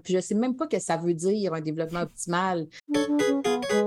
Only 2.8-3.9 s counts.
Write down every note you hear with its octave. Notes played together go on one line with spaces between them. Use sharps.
D4
A4 C#5
D4
G#4 B4
C#4
B3 F4 G#4
C#5
G#3 G#4 B4